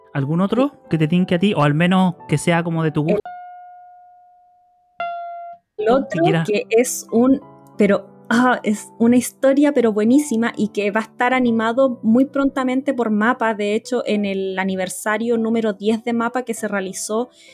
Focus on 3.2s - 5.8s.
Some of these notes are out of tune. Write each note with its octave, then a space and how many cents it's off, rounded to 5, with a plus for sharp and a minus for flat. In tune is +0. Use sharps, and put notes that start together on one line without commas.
F5 +45
F5 -20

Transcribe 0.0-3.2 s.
¿Algún otro que te tinque a ti? O al menos que sea como de tu gusto.